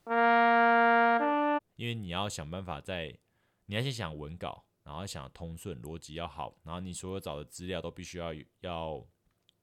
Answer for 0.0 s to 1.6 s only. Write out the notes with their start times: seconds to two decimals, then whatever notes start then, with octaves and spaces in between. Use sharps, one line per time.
0.09 A#3
1.20 D4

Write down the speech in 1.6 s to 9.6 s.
因为你要想办法在，你要先想文稿，然后想通顺，逻辑要好，然后你所有找的资料都必须要要